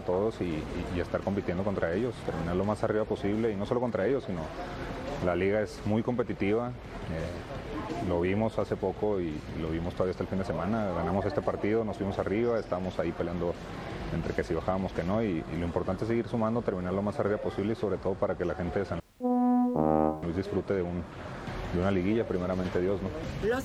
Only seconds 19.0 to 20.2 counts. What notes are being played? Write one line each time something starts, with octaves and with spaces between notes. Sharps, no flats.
B3
D#2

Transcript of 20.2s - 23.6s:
Luis disfrute de un, de una liguilla, primeramente Dios, ¿no? Los